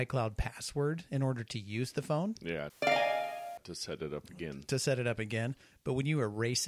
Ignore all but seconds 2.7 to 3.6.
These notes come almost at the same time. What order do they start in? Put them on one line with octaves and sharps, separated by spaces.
D5 F5 D#5 G#5